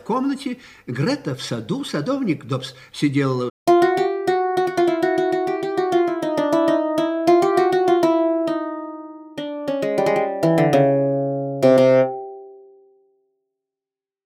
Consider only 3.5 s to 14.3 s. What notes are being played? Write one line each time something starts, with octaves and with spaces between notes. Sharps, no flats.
F4
F#4
G4
F#4
F#4
F#4
F4
E4
F#4
F#4
F#4
G4
G4
F#4
F4
E4
D#4
D4
E4
D#4
E4
F4
G4
F#4
F#4
F4
E4
D#4
D4
C#4
G#3
G3
G#3
G3
E3
D3
C#3
C3
C3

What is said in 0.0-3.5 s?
комнате, Грета в саду, садовник Добс сидел